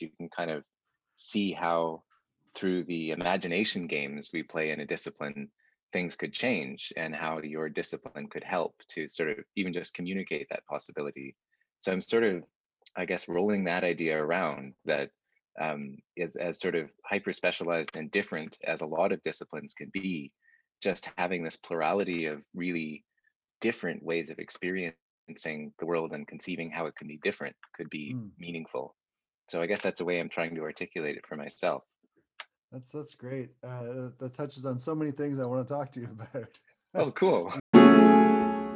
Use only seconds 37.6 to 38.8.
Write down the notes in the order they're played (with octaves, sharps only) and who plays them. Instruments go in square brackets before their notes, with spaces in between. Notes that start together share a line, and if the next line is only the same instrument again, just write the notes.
[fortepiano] F#3 A3 C#4 F#4 G#4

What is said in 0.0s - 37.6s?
You can kind of see how through the imagination games we play in a discipline things could change and how your discipline could help to sort of even just communicate that possibility so i'm sort of i guess rolling that idea around that um, is as sort of hyper specialized and different as a lot of disciplines can be just having this plurality of really different ways of experiencing the world and conceiving how it can be different could be mm. meaningful. So i guess that's a way i'm trying to articulate it for myself. That's that's great. Uh, that touches on so many things i want to talk to you about. Oh cool.